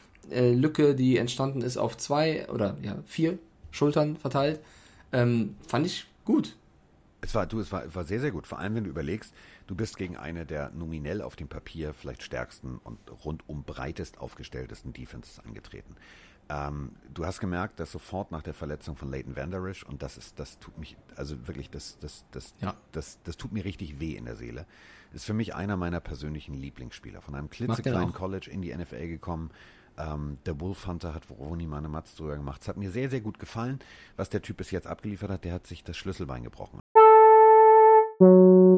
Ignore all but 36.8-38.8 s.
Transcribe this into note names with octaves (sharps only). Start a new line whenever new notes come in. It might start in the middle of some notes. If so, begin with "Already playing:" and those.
A4
F#3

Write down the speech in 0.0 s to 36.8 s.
äh, Lücke, die entstanden ist, auf zwei oder ja, vier Schultern verteilt. Ähm, fand ich gut. Es war, du, es war, war sehr, sehr gut. Vor allem, wenn du überlegst, du bist gegen eine der nominell auf dem Papier vielleicht stärksten und rundum breitest aufgestelltesten Defenses angetreten. Ähm, du hast gemerkt, dass sofort nach der Verletzung von Leighton Vanderish und das ist, das tut mich, also wirklich, das, das, das, ja. das, das tut mir richtig weh in der Seele. Ist für mich einer meiner persönlichen Lieblingsspieler. Von einem klitzekleinen College in die NFL gekommen, ähm, der Wolf Hunter hat Ronny mal eine Matz drüber gemacht. Es hat mir sehr, sehr gut gefallen, was der Typ bis jetzt abgeliefert hat. Der hat sich das Schlüsselbein gebrochen.